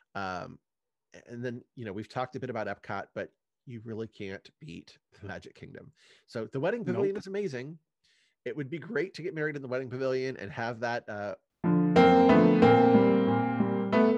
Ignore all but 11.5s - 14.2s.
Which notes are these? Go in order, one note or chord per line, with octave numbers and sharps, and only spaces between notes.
D3 F3
F#2 A#3 C4
D3 F3 A3 B3
A#2 A#3 C4
G3
A#2
G3
A3 B3